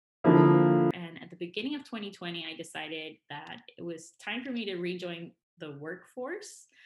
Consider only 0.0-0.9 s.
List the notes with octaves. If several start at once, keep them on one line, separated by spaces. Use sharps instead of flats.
D3 F3 A#3 E4